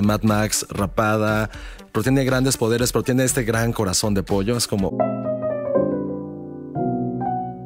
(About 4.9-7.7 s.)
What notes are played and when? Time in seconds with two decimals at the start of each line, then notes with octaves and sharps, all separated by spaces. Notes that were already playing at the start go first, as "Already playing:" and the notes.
Already playing: B2 G#3 C4
5.00 E5
5.25 D#5
5.42 D#5
5.50 D5
5.65 C#5
5.75 F2 D3 G3 C5
5.92 B4
6.08 B4
6.75 C2 B2 F#3 B3 F5
7.21 G5
7.25 F#5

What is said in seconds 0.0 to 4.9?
Mad Max, rapada, pero tiene grandes poderes, pero tiene este gran corazón de pollo. Es como,